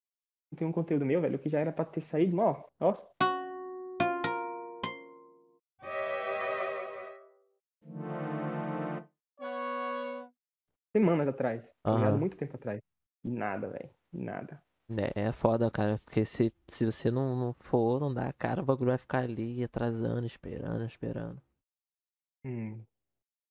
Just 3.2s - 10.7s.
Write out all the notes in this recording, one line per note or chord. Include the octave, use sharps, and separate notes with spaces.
F#4
F4
A#4
C6
G4 B4 C#5 D#5 E5
D3 D#3 F3 A3
B3 C#5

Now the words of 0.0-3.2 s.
tem um conteúdo meu, velho, que já era pra ter saído, ó, ó,